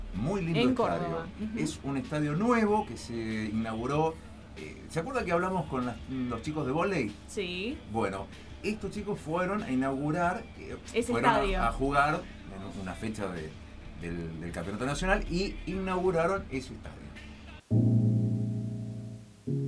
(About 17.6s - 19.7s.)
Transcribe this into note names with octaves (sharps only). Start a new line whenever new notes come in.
A#1 G#2 F3 C4
C#3 F3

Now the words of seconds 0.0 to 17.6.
Muy lindo En estadio. Córdoba. Es un estadio nuevo que se inauguró. Eh, ¿Se acuerda que hablamos con las- los chicos de volei? Sí, Bueno, estos chicos fueron a inaugurar, eh, Ese fueron a- estadio. A, jugar en una fecha de- del, del campeonato nacional y inauguraron ese estadio.